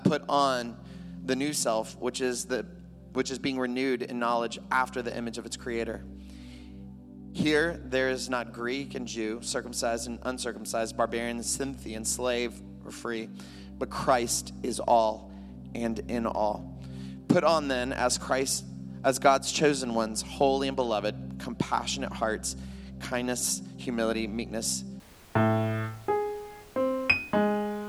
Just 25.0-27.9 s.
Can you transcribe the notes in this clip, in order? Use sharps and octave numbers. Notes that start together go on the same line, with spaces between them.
A2
G#4
C4
D#7
G#3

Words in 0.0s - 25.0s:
put on the new self, which is the which is being renewed in knowledge after the image of its creator. Here there is not Greek and Jew, circumcised and uncircumcised, barbarian, Scythian, slave or free, but Christ is all and in all. Put on then as Christ as God's chosen ones, holy and beloved, compassionate hearts, kindness, humility, meekness,